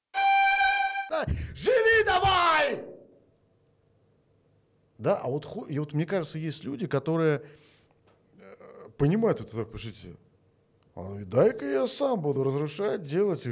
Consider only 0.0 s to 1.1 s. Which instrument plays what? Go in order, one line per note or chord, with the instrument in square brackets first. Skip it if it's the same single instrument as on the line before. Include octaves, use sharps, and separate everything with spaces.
[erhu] G5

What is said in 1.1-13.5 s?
да? живи давай! Да, а вот, и вот мне кажется, есть люди, которые э, понимают это так, пишите, дай-ка я сам буду разрушать, делать и